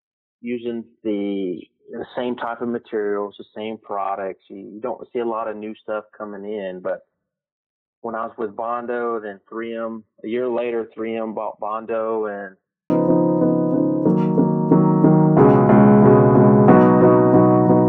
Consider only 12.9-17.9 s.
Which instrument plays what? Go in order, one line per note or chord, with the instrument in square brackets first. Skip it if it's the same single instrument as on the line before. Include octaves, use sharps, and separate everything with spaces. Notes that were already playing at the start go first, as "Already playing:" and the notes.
Already playing: [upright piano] C#3 F3 B3 D#4
C#3 F3 B3 D#4
C#3 F3 B3 D#4
C#3 F3 B3 D#4
D#3 F#3 A#3
D#3 F#3 A#3
D#3 F#3 A#3
D#3 F#3 A#3
C#2 B2 G#3 C#4
C#2 B2 G#3 C#4
C#2 B2 G#3 C#4
C#2 B2 G#3 C#4
B2 F#3 B3 D#4 F#4
B2 F#3 B3 D#4 F#4
B2 F#3 B3 D#4 F#4
B2 F#3 B3 D#4 F#4